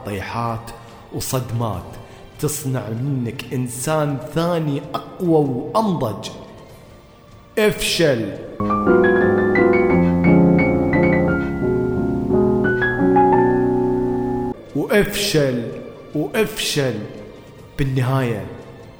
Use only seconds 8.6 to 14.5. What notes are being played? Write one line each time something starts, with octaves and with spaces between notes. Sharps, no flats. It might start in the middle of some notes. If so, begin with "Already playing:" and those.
Already playing: G#2 C#6
D6
F#3 B3 F4 F6
G#6
G#6
G#2 A6
A6
F#3 B3 F4 B6
C#7
F2 C#7
D3 F3 G#3 C#4 C#7
F2 C#7
D3 F3 G#3 C#4 B6
C#7
B6
C#2 F6
B2 G#3
C#2
B2 G#3
B2 F#6
G#6
F#3 C#4
G#5
B2 A5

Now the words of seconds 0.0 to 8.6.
طيحات وصدمات. تصنع منك إنسان ثاني أقوى وأنضج. افشل